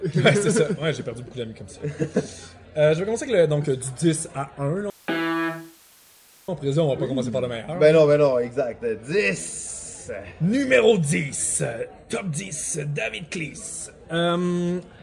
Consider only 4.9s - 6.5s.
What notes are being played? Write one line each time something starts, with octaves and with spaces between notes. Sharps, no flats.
E3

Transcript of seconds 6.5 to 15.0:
On présume, on va pas commencer par le meilleur. ben non, ben non, exact. 10. Numéro 10, euh, top 10, David Cleese. Euh,